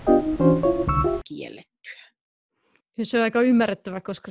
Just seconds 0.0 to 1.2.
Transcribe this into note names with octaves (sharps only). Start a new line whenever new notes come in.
B3 D4 F4 G4 D#5 G5
D#4
E3 C#4 D4 F#4 C5 C#5
E4 F4 C#5
C2 D3 C#6 E6
F4 G4 E5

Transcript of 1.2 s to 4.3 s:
kiellettyä. Ja se on aika ymmärrettävä, koska